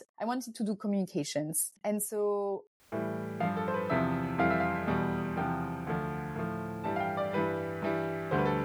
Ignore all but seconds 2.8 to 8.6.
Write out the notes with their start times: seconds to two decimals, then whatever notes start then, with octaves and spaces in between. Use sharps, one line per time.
2.92 A2 E3 G3
3.40 F3 F5
3.43 G2
3.57 A4
3.68 C5
3.74 B4
3.90 E2 C3 F3 E5
4.38 F2 E3 G3 F5
4.50 E5
4.60 F5
4.87 E2 B2 G3
5.37 E2 C3 F3 G5
5.87 D2 D3 F3
6.36 A2 F3
6.84 G2 E3 G3 A5
6.96 F5
7.00 G5
7.17 D5
7.33 G2 E3 G3 B4
7.82 G2 E3 G3
8.31 D2 D3 G3 C5
8.38 B4
8.45 A4